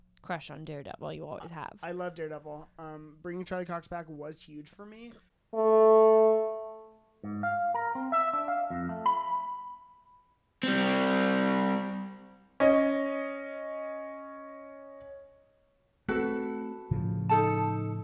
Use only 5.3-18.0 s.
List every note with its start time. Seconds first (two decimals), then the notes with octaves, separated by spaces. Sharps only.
5.54 A3
7.24 G#2
7.43 F5
7.74 A#4
7.95 C4
8.12 E5
8.33 D4
8.48 F5
8.70 F2
8.89 A3
9.06 B5
10.63 G3 C4
12.60 C#4 D#5
16.08 A3 C4 F#4 A4 B4
16.91 A2 C#3 F3
17.29 D#4 A4 A5